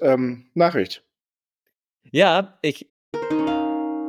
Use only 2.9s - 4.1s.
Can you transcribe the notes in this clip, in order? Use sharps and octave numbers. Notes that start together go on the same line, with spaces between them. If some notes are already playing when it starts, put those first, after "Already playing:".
A#4
C5
D#4
C#4
F5